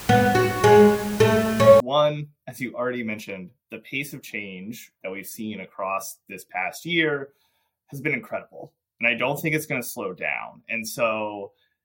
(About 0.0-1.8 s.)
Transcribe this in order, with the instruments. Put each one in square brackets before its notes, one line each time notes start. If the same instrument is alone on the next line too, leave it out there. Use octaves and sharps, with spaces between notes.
[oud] B3
F#4
G#3
A3
C#4